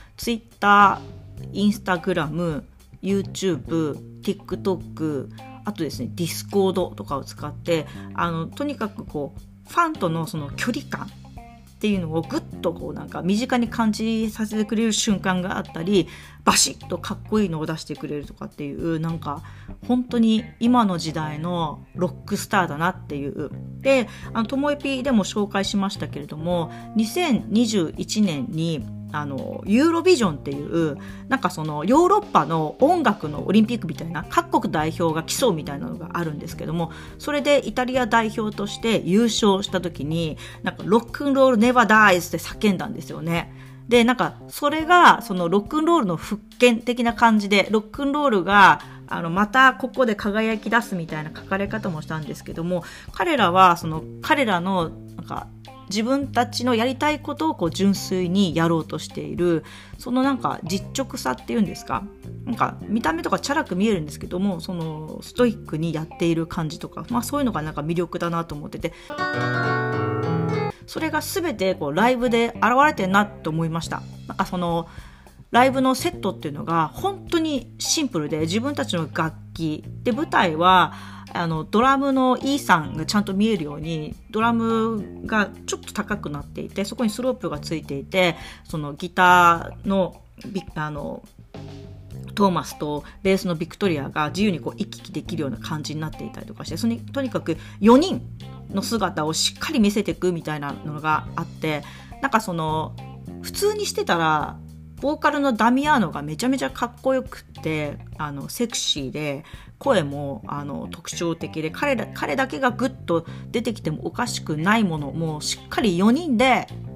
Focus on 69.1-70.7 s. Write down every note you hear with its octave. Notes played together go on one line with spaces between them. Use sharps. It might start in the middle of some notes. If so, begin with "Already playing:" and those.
Already playing: D4
F#4
B2
F#4
F4
A3 F#4
G#2
E3
G#4 A4